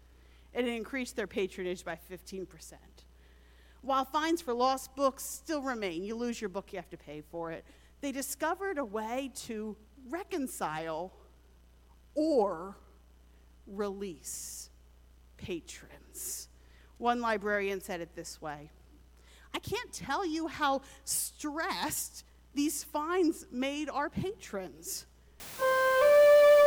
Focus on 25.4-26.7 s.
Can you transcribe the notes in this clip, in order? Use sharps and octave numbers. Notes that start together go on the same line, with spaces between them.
C5
D5